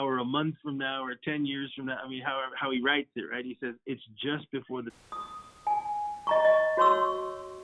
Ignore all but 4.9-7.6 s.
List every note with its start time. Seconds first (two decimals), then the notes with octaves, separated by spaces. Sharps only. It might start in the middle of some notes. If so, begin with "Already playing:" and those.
5.12 D#6
5.67 G#5
6.27 D#5 A#5 C#6
6.45 D#5
6.77 F#4 C#5 C6 C#6 E6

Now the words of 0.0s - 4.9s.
or a month from now or 10 years from now. I mean, how how he writes it, right? He says it's just before the